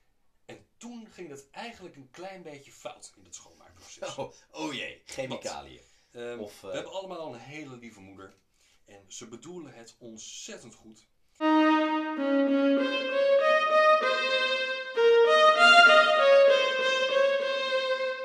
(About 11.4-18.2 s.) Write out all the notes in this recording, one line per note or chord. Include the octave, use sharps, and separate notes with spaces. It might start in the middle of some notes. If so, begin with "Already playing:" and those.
Already playing: D#4
C#4
C#4
C5
C#5
D#5
D#5
C5
A#4
D#5
F5
D#5
C#5
C5
C5
C#5
C5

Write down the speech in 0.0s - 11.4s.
En toen ging het eigenlijk een klein beetje fout in het schoonmaakproces. Oh, oh jee, chemicaliën. Ehm, of, eh, We hebben allemaal een hele lieve moeder. En ze bedoelen het ontzettend goed.